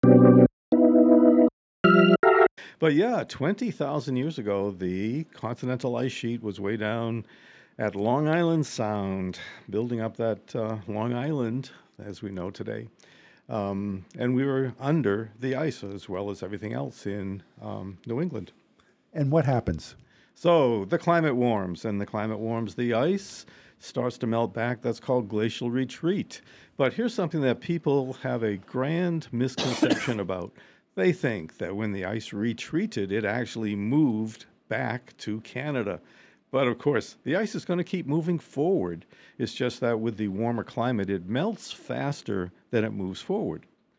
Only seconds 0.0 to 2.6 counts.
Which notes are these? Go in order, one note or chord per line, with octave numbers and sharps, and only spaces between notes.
B2 F#3 B3 C4 D4 G4
B3 D#4 E4
F3 G3 E5 F6
F#4 G4 A4 E5 F5 A#5